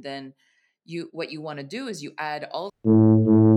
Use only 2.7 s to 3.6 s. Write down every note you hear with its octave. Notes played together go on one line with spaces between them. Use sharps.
A2
A2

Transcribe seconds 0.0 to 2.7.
then you what you want to do is you add all